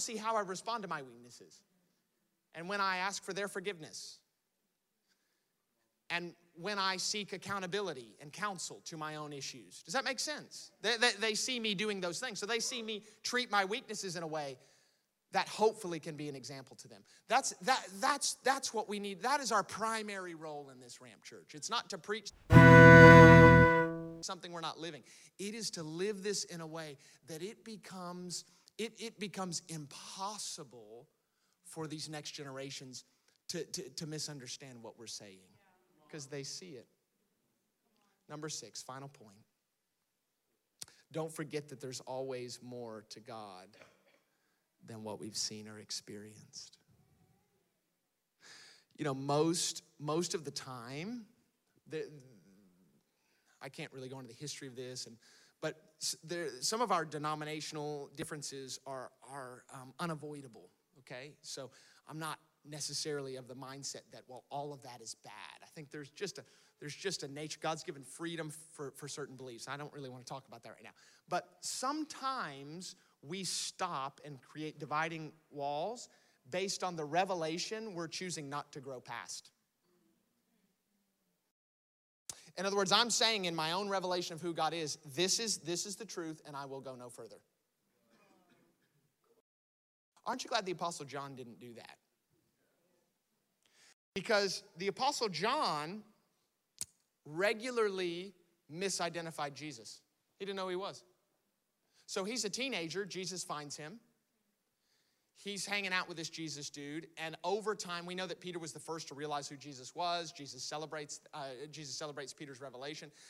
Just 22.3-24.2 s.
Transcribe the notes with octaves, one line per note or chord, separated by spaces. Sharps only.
E1 B2 E3 C4 B4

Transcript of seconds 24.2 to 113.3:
something we're not living, it is to live this in a way that it becomes it, it becomes impossible for these next generations to, to, to misunderstand what we're saying because they see it. Number six, final point. Don't forget that there's always more to God than what we've seen or experienced. You know, most, most of the time, the, I can't really go into the history of this and but there, some of our denominational differences are, are um, unavoidable, okay? So I'm not necessarily of the mindset that, well, all of that is bad. I think there's just a, there's just a nature. God's given freedom for, for certain beliefs. I don't really want to talk about that right now. But sometimes we stop and create dividing walls based on the revelation we're choosing not to grow past. In other words, I'm saying in my own revelation of who God is, this is, this is the truth, and I will go no further. Aren't you glad the Apostle John didn't do that? Because the Apostle John regularly misidentified Jesus. He didn't know who he was. So he's a teenager, Jesus finds him he's hanging out with this Jesus dude, and over time, we know that Peter was the first to realize who Jesus was. Jesus celebrates uh, Jesus celebrates Peter's revelation,